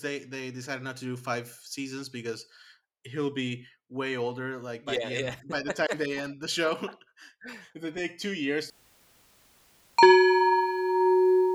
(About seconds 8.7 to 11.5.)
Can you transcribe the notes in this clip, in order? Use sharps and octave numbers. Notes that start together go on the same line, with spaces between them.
F#4 A#5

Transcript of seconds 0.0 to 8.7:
they, they decided not to do five seasons because he'll be way older. Like by, Yeah, the, end, yeah. by the time they end the show, if they take two years